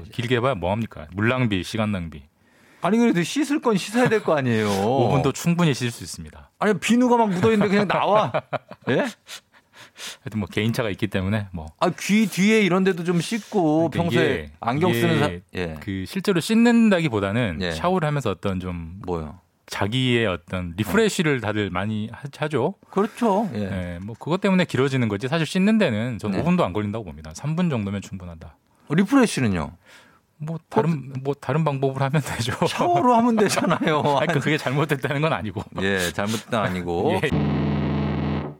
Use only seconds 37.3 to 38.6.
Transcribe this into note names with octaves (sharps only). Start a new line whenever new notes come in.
E2 D3 G#3